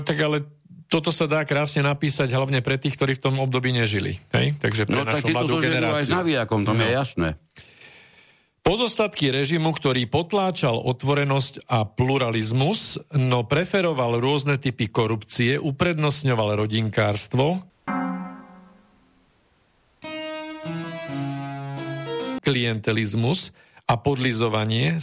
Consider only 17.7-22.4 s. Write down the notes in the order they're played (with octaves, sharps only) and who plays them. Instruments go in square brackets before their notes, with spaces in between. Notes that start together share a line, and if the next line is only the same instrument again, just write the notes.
[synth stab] F#3 G#3 C4
[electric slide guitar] D#4
E3
E4
C#3
E4
A#4
C4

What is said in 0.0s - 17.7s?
tak ale toto sa dá krásne napísať hlavne pre tých, ktorí v tom období nežili. Hej? Takže pre no, našu mladú generáciu. aj s navijakom, to no. je jasné. Pozostatky režimu, ktorý potláčal otvorenosť a pluralizmus, no preferoval rôzne typy korupcie, uprednostňoval rodinkárstvo,